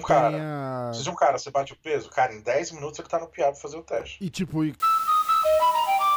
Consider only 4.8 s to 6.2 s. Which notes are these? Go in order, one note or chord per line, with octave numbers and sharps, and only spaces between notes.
E6
D#6
E6
D#5
B5
A#5
G5
D6